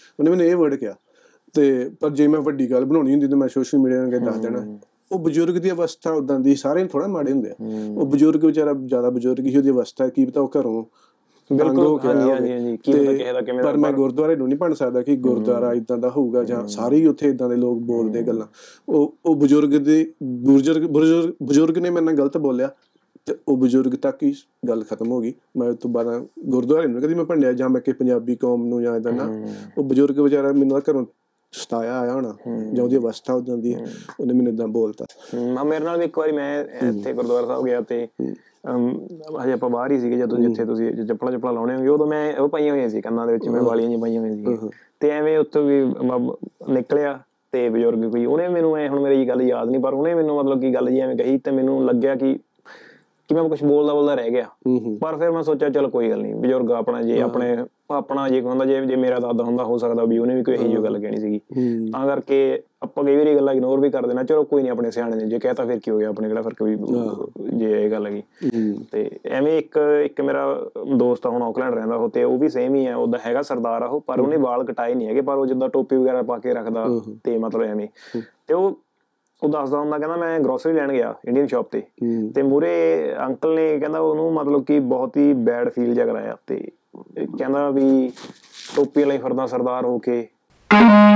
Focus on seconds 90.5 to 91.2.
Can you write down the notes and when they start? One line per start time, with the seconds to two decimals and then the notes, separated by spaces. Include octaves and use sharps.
90.72 G#3
90.80 A#3
90.88 G#3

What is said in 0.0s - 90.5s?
ਉਹਨੇ ਮੈਨੂੰ ਇਹ ਵਰਡ ਕਿਹਾ। ਤੇ ਪਰ ਜੇ ਮੈਂ ਵੱਡੀ ਗੱਲ ਬਣਾਉਣੀ ਹੁੰਦੀ ਤਾਂ ਮੈਂ ਸੋਸ਼ਲ ਮੀਡੀਆ ਨੂੰ ਦੱਸ ਦੇਣਾ। ਉਹ ਬਜ਼ੁਰਗ ਦੀ ਅਵਸਥਾ ਉਦਾਂ ਦੀ ਸਾਰੇ ਥੋੜਾ ਮਾੜੇ ਹੁੰਦੇ ਆ। ਉਹ ਬਜ਼ੁਰਗ ਵਿਚਾਰਾ ਜ਼ਿਆਦਾ ਬਜ਼ੁਰਗ ਹੀ ਉਹਦੀ ਅਵਸਥਾ ਕੀ ਪਤਾ ਉਹ ਘਰੋਂ ਬਿਲਕੁਲ, ਹਾਂਜੀ, ਹਾਂਜੀ। ਹਾਂਜੀ, ਕੀ ਪਤਾ ਕਿਸੇ ਦਾ ਕਿਵੇਂ ਪਰ ਮੈਂ ਗੁਰਦੁਆਰੇ ਨੂੰ ਨਹੀਂ ਬਣ ਸਕਦਾ ਕਿ ਗੁਰਦੁਆਰਾ ਇਦਾਂ ਦਾ ਹੋਊਗਾ ਜਾਂ ਸਾਰੇ ਹੀ ਉੱਥੇ ਇਦਾਂ ਦੇ ਲੋਕ ਬੋਲਦੇ ਗੱਲਾਂ। ਉਹ ਉਹ ਬਜ਼ੁਰਗ ਦੇ ਬਜ਼ੁਰਗ ਬਜ਼ੁਰਗ ਨੇ ਮੇਰੇ ਨਾਲ ਗਲਤ ਬੋਲਿਆ ਤੇ ਉਹ ਬਜ਼ੁਰਗ ਤੱਕ ਹੀ ਗੱਲ ਖਤਮ ਹੋ ਗਈ। ਮੈਂ ਉਸ ਤੋਂ ਬਾਅਦ ਗੁਰਦੁਆਰੇ ਨੂੰ ਕਦੀ ਮੈਂ ਭੰਡਿਆ ਜਾਂ ਮੈਂ ਕਿ ਪੰਜਾਬੀ ਕੌਮ ਨੂੰ ਜਾਂ ਇਦਾਂ ਨਾ। ਉਹ ਬਜ਼ੁਰਗ ਵਿਚਾਰਾ ਮੈਨੂੰ ਘਰੋਂ ਸਤਾਇਆ ਆਇਆ ਹੋਣਾ ਜਾਂ ਉਹਦੀ ਅਵਸਥਾ ਉਦਾਂ ਦੀ ਉਹਨੇ ਮੈਨੂੰ ਇਦਾਂ ਬੋਲਤਾ। ਹਾਂ। ਮੇਰੇ ਨਾਲ ਵੀ ਇੱਕ ਵਾਰੀ ਮੈਂ ਇੱਥੇ ਗੁਰਦੁਆਰਾ ਸਾਹਿਬ ਗਿਆ ਤੇ ਹਜੇ ਆਪਾਂ ਬਾਹਰ ਹੀ ਸੀਗੇ ਜਦੋਂ ਜਿੱਥੇ ਤੁਸੀਂ ਚੱਪਲਾਂ ਚੱਪਲਾਂ ਲਾਉਣੇ ਹੋਗੇ ਉਦੋਂ ਮੈਂ ਉਹ ਪਾਈਆਂ ਹੋਈਆਂ ਸੀ ਕੰਨਾਂ ਦੇ ਵਿੱਚ ਮੈਂ ਵਾਲੀਆਂ ਜਿਹੀਆਂ ਪਾਈਆਂ ਹੋਈਆਂ ਸੀ। ਤੇ ਐਵੇਂ ਉੱਥੋਂ ਵੀ ਮ- ਨਿਕਲਿਆ ਤੇ ਬਜ਼ੁਰਗ ਕੋਈ ਉਹਨੇ ਮੈਨੂੰ ਐ ਹੁਣ ਮੇਰੀ ਗੱਲ ਯਾਦ ਨਹੀਂ ਪਰ ਉਹਨੇ ਮੈਨੂੰ ਮਤਲਬ ਕੀ ਗੱਲ ਜੀ ਐਵੇਂ ਕਹੀ ਤੇ ਮੈਨੂੰ ਲੱਗਿਆ ਕਿ ਕਿ ਮੈਂ ਕੁਝ ਬੋਲਦਾ ਬੋਲਦਾ ਰਹਿ ਗਿਆ। ਪਰ ਫਿਰ ਮੈਂ ਸੋਚਿਆ ਚਲ ਕੋਈ ਗੱਲ ਨਹੀਂ ਬਜ਼ੁਰਗ ਆਪਣਾ ਜੇ ਆਪਣੇ ਆਪਣਾ ਜੇ ਹੁੰਦਾ ਜੇ ਜੇ ਮੇਰਾ ਦਾਦਾ ਹੁੰਦਾ ਹੋ ਸਕਦਾ ਵੀ ਉਹਨੇ ਵੀ ਕੋਈ ਇਹੋ ਜਿਹੀ ਗੱਲ ਕਹਿਣੀ ਸੀਗੀ। ਤਾਂ ਕਰਕੇ ਆਪਾਂ ਕਈ ਵਾਰੀ ਗੱਲਾਂ ਇਗਨੋਰ ਵੀ ਕਰ ਦੇਣਾ ਚਲੋ ਕੋਈ ਨਹੀਂ ਆਪਣੇ ਸਿਆਣੇ ਨੇ ਜੇ ਕਹਤਾ ਫਿਰ ਕੀ ਹੋ ਗਿਆ ਆਪਣੇ ਕਿਹੜਾ ਫ਼ਰਕ ਵੀ ਜੇ ਇਹ ਗੱਲ ਹੈਗੀ। ਤੇ ਐਵੇਂ ਇੱਕ ਇੱਕ ਮੇਰਾ ਦੋਸਤ ਆ ਹੁਣ ਆਕਲੈਂਡ ਰਹਿੰਦਾ ਉਹ ਤੇ ਉਹ ਵੀ ਸੇਮ ਹੀ ਹੈ ਉਹਦਾ ਹੈਗਾ ਸਰਦਾਰ ਆ ਉਹ ਪਰ ਉਹਨੇ ਵਾਲ ਕਟਾਏ ਨਹੀਂ ਹੈਗੇ ਪਰ ਉਹ ਜਿੱਦਾਂ ਟੋਪੀ ਵਗੈਰਾ ਪਾ ਕੇ ਰੱਖਦਾ ਤੇ ਮਤਲਬ ਐਵੇਂ। ਤੇ ਉਹ ਉਹ ਦੱਸਦਾ ਹੁੰਦਾ ਕਹਿੰਦਾ ਮੈਂ ਗਰੋਸਰੀ ਲੈਣ ਗਿਆ ਇੰਡੀਅਨ ਸ਼ਾਪ ਤੇ। ਤੇ ਮੂਰੇ ਅੰਕਲ ਨੇ ਕਹਿੰਦਾ ਉਹਨੂੰ ਮਤਲਬ ਕਿ ਬਹੁਤ ਹੀ ਬੈਡ ਫੀਲ ਜਿਹਾ ਕਰਾਇਆ ਤੇ ਕਹਿੰਦਾ ਵੀ ਟੋਪੀ ਲਈ ਫਿਰਦਾ ਸਰਦਾਰ ਹੋ ਕੇ।